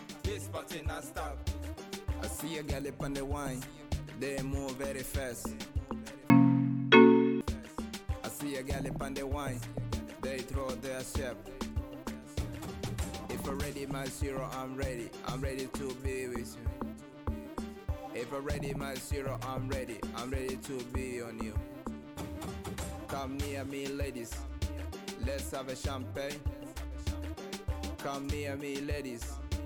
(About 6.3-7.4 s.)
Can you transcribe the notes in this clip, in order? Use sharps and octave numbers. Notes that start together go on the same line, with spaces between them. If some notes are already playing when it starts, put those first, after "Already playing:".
Already playing: C3 F3 A#3 C#4
A#3 C#4 F#4 A4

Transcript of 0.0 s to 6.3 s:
This party non-stop. I see a galip on the wine, they move very fast.